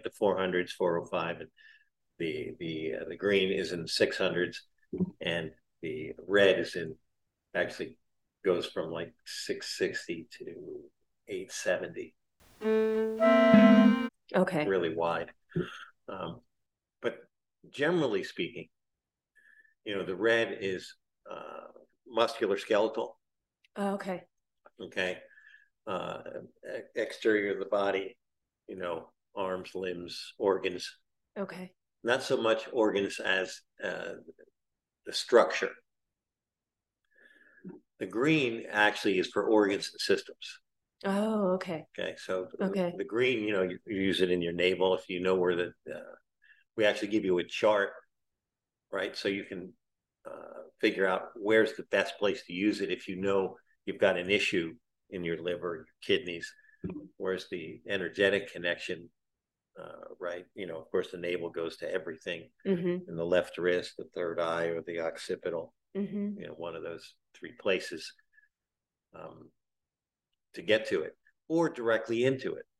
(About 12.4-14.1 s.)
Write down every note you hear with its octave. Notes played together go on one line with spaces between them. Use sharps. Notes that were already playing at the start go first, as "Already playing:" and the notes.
A3
A#3 C4 E5
G#3 B3